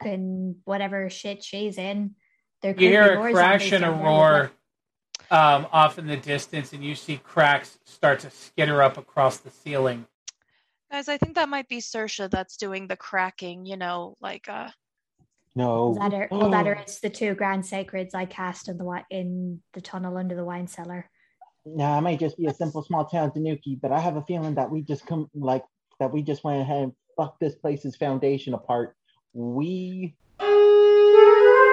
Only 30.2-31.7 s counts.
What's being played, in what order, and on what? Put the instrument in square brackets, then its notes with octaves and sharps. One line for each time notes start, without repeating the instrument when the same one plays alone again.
[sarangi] G#4
[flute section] A4
A#4
B4
C5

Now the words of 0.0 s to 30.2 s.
in whatever shit she's in. There could You hear a more crash zombies and a roar um, off in the distance, and you see cracks start to skitter up across the ceiling. Guys, I think that might be Sersha that's doing the cracking, you know, like uh no. That are, well, that are it's the two grand sacreds I cast in the in the tunnel under the wine cellar. Nah, it might just be a simple small town Tanuki, but I have a feeling that we just come like that we just went ahead and fucked this place's foundation apart. We